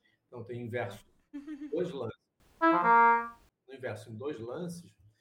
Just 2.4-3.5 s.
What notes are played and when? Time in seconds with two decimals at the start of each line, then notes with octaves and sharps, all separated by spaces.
2.62 E4
2.73 F3
2.83 A#3